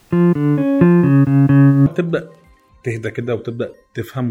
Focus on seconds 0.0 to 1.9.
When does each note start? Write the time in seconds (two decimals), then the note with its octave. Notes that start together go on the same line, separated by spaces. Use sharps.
0.12 F3
0.35 D3
0.58 C#4
0.81 F3
1.03 C#3
1.27 C#3
1.49 C#3